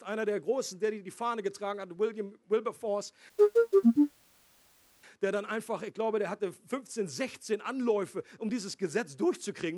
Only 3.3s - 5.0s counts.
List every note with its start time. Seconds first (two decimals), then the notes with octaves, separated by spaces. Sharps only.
3.39 G#4
3.55 A#4
3.73 G4
3.84 A#3
3.96 D4